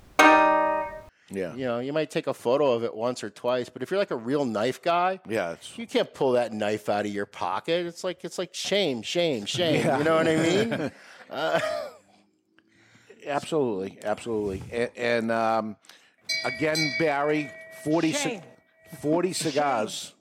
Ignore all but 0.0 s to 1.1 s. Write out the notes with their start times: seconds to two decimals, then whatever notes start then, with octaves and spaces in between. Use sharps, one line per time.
0.19 G3 D#4